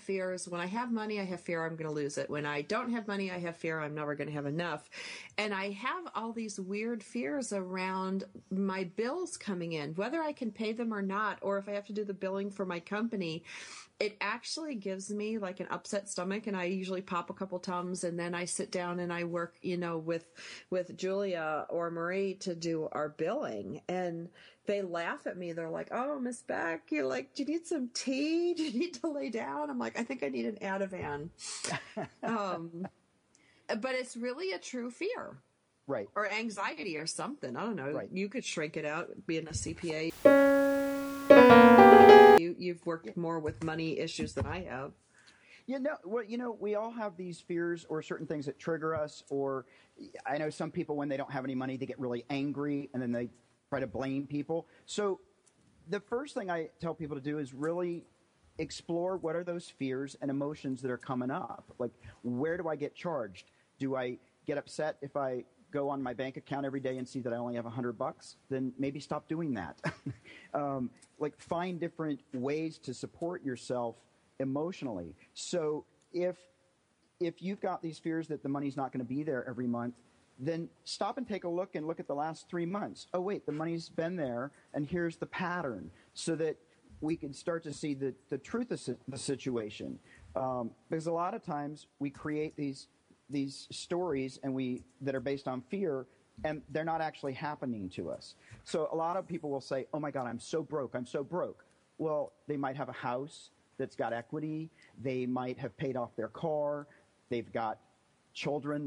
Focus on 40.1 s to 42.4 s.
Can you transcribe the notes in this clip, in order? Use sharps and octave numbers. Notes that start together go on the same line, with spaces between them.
C#4
C#4
B3
A#3
G4
G#4
G4
G#4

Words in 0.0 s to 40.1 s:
fears. When I have money, I have fear I'm going to lose it. When I don't have money, I have fear I'm never going to have enough. And I have all these weird fears around my bills coming in, whether I can pay them or not, or if I have to do the billing for my company it actually gives me like an upset stomach and I usually pop a couple tums and then I sit down and I work, you know, with with Julia or Marie to do our billing and they laugh at me. They're like, "Oh, Miss Beck, you're like, do you need some tea? Do you need to lay down?" I'm like, "I think I need an Ativan." um but it's really a true fear Right. or anxiety or something. I don't know. Right. You could shrink it out being a CPA.